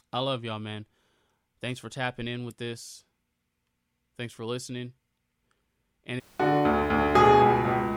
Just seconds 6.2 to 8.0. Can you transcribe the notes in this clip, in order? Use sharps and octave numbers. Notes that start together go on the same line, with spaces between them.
D3 F#4
D2
D2
B2 G#4
C#2
C#2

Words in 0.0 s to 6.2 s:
I love y'all, man. Thanks for tapping in with this. Thanks for listening. And